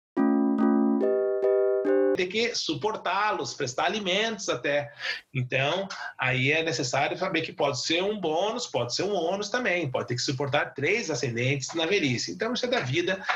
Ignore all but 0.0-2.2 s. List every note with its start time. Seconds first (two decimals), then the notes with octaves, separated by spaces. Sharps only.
0.17 A3 C#4 F4
0.58 A3 C#4 F4
1.01 G4 B4 D#5
1.42 G4 B4 D#5
1.85 D4 G4 C5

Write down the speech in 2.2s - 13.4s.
ter que suportá-los, prestar alimentos até. Então, aí é necessário saber que pode ser um bônus, pode ser um ônus também, pode ter que suportar três ascendentes na velhice. Então, isso é da vida